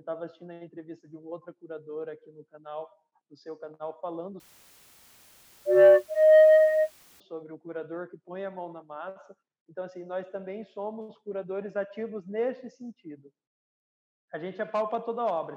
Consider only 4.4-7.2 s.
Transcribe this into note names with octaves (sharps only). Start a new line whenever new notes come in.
F#4 D5
D#5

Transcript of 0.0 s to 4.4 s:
estava assistindo a entrevista de uma outra curadora aqui no canal, no seu canal, falando